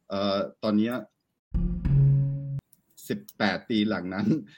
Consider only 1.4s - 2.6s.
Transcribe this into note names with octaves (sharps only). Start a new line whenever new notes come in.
F3
C#3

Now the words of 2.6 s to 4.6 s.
สิบแปดปีหลังนั้น